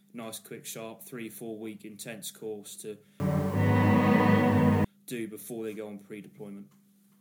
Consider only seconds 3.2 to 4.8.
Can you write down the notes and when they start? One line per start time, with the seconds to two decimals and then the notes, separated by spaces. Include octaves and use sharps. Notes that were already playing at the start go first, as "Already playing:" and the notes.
Already playing: F#2 D3 G3
3.53 G#2 D#3 F#3 B3
4.49 G2 D#3 G#3 B3